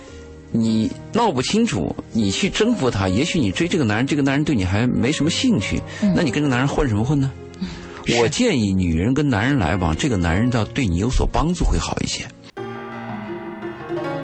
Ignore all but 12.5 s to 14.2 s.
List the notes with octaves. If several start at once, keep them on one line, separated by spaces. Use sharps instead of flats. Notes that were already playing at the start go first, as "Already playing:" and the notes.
A#2 G4
A#1
A#1
G#2
F3
F3
F1 F4
D#3
F4
D#3 D#4
C#4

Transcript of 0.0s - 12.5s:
你闹不清楚，你去征服他，也许你追这个男人，这个男人对你还没什么兴趣，那你跟这男人混什么混呢？我建议女人跟男人来往，这个男人要对你有所帮助会好一些。